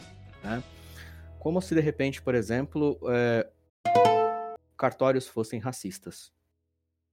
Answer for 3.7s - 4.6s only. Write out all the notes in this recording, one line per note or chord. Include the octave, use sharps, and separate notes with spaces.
F4
B4
A4